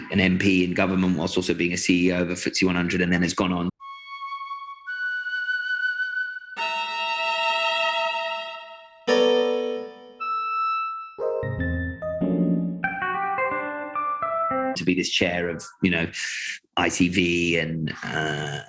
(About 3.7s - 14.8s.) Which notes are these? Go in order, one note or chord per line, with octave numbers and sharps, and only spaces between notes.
C#6
F#6
E5 A#5
B3 A4 C#5 D5 A#5
E6
G#4 A#4 C5 D#5
G#2 C3 A#6
E2 C4 A6
D#5
F3 F#3 A3 A#3 C#4 D4
G5
F#4
G4
C5
D4
D6
E5
C4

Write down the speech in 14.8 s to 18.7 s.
to be this chair of you know ITV and uh,